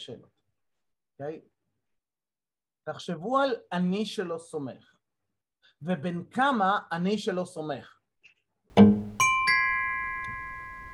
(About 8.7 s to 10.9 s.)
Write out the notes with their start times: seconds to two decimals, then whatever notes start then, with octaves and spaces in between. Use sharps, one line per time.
8.77 C2 G#2
9.20 C6 D7 F#7
9.47 G#6 B6 C7